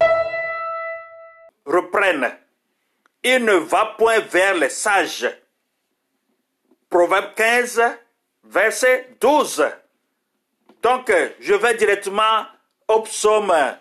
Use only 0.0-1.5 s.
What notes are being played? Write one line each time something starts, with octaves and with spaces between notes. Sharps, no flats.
E5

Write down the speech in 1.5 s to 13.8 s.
reprenne. Il ne va point vers les sages. Proverbe 15, verset 12. Donc, je vais directement au psaume